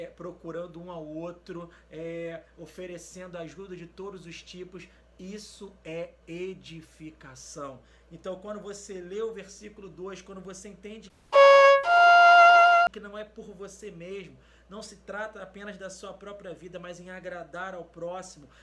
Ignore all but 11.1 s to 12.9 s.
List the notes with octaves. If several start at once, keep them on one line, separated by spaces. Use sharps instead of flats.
C#5
F5